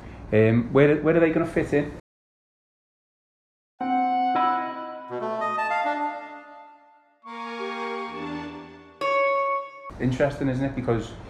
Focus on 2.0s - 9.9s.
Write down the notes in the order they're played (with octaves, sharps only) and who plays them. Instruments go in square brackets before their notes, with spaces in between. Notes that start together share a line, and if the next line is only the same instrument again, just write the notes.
[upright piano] C4 [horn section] F#5
[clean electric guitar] E4 D#5 B5
[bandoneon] B2
A3
D#5
A5
F5
D4
[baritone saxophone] A#3 [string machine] A#4 G#5 [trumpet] C#6
[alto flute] G4
[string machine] E2 D4 A5
[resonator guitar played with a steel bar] C#5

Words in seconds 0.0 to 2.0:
Um, where where are they going to fit in?